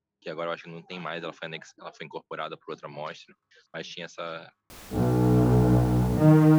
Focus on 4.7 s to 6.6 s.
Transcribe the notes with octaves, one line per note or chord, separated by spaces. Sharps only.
B1
D#3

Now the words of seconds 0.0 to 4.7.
que agora eu acho que não tem mais, ela foi, anex... ela foi incorporada por outra mostra, mas tinha essa,